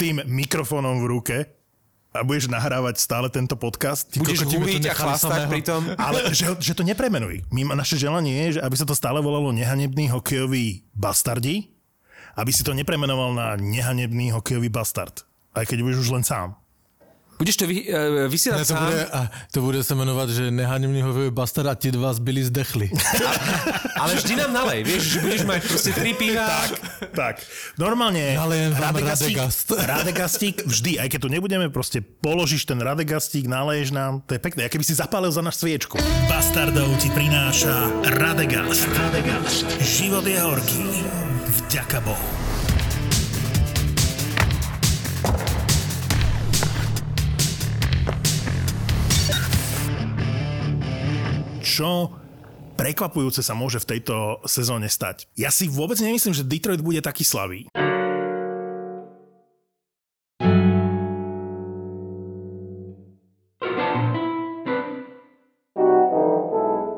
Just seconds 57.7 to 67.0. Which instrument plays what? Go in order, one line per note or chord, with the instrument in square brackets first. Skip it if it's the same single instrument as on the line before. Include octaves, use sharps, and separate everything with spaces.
[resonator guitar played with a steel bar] D3 F#3 A#3
[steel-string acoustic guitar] G2 F#3 G#4 A4 E5 G#5
[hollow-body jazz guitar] F4 F#4 A#4 C5
B3 D4 C5 G#5 A5
A#2 C5
E4
C4 D4 B4
[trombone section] C3 G3 D#4 F#4
D3 E3 F3 G3 D#4
B1 G#3 E4 A4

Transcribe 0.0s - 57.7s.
tým mikrofónom v ruke a budeš nahrávať stále tento podcast, Budeš my to huliť a chlastať pri tom. ale že, že to nepremenuj. My, naše želanie je, že aby sa to stále volalo nehanebný hokejový bastardi, aby si to nepremenoval na nehanebný hokejový bastard. Aj keď budeš už len sám. Budeš to vy, uh, vysielať Ne, to, sám, bude, a to bude se jmenovat, že nehanimný hovej bastard a ti dva zbyli zdechli. ale vždy nám nalej, vieš, že budeš mať proste tri piva. Tak, tak. Normálne Nalejem Radegastík, Radegast. Radegastík vždy, aj keď tu nebudeme, proste položíš ten Radegastík, naleješ nám, to je pekné, aké by si zapálil za nás sviečku. Bastardov ti prináša Radegast. Radegast. Život je horký. Vďaka Bohu. Čo prekvapujúce sa môže v tejto sezóne stať. Ja si vôbec nemyslím, že Detroit bude taký slabý.